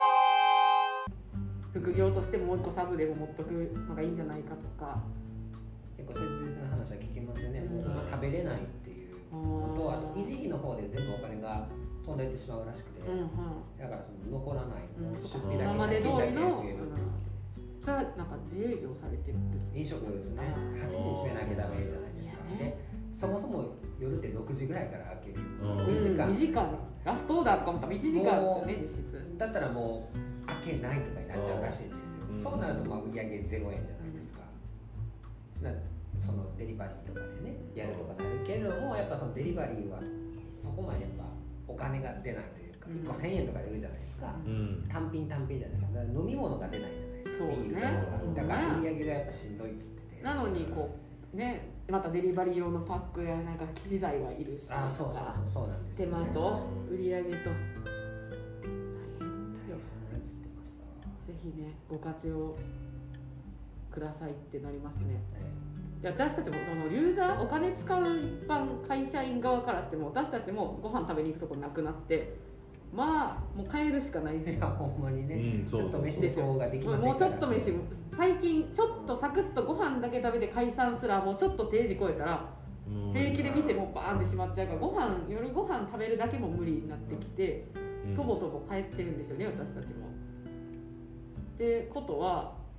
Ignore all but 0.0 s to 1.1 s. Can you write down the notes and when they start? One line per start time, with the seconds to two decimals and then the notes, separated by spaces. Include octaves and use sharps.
0.01 G#4 C5 G5